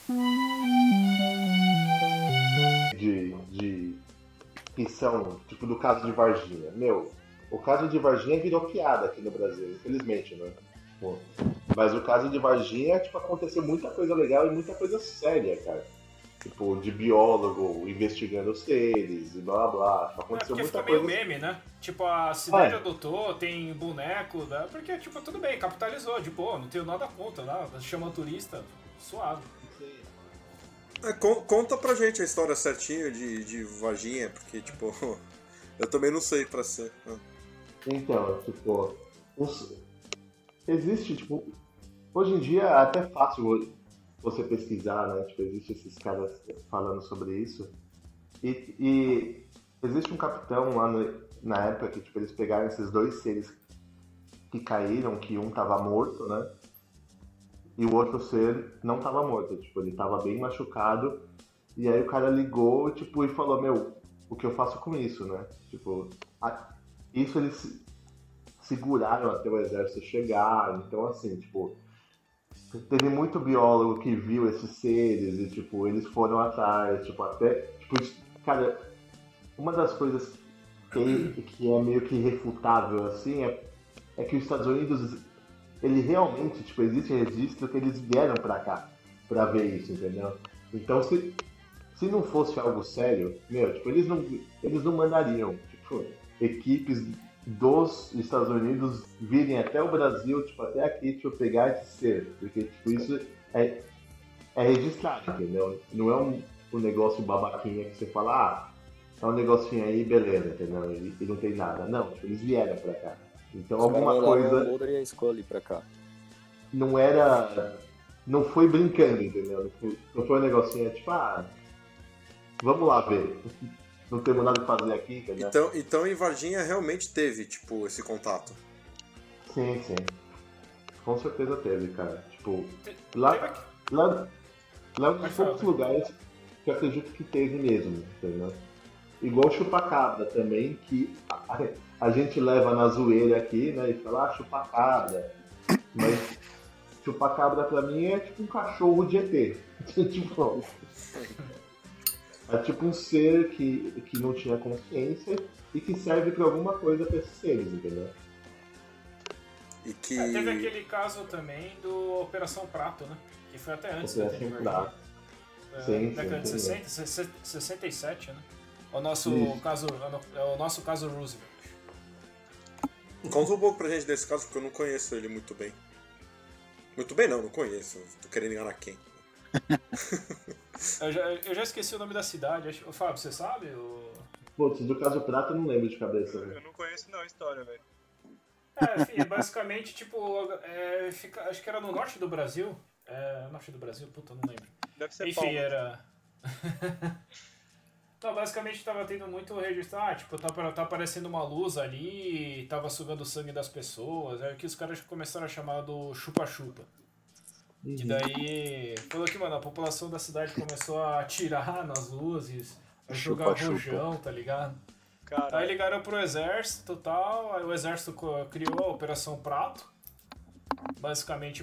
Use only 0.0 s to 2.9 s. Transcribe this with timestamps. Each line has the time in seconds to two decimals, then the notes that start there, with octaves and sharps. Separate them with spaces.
0.09 B3
0.22 B5
0.36 C4
0.64 B3 G5
0.91 G3
1.06 F#5
1.19 G3
1.46 F#3 F#5
1.74 E3
1.88 G5
2.01 E3
2.29 C3 F#5
2.57 D3